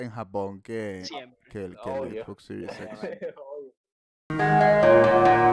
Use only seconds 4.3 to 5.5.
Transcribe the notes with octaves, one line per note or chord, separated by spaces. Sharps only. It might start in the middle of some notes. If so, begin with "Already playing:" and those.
Already playing: D#3
G#3 F#5
G#3 D#5
A#2 C#5
A#2
F#5
A#2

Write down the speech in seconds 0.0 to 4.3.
en Japón que, que el, que el. Xbox Series X.